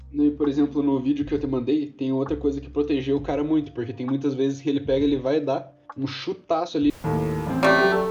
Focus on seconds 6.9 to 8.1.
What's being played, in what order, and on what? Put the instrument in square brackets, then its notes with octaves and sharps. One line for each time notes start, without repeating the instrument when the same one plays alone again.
[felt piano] D#2 A2
A1 C4
[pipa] G3 A3
[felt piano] F#3 G4
A4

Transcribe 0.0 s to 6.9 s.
E, por exemplo, no vídeo que eu te mandei, tem outra coisa que protegeu o cara muito, porque tem muitas vezes que ele pega, ele vai dar um chutaço ali,